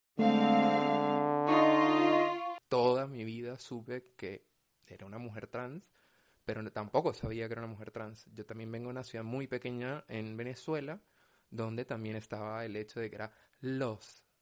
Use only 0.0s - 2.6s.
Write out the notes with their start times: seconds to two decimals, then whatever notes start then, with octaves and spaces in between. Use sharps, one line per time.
0.19 D3 G#3 A3 C4 F5
1.48 D#4 F4 D#5 C#6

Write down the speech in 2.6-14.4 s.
Toda mi vida supe que era una mujer trans, pero tampoco sabía que era una mujer trans. Yo también vengo de una ciudad muy pequeña en Venezuela, donde también estaba el hecho de que era los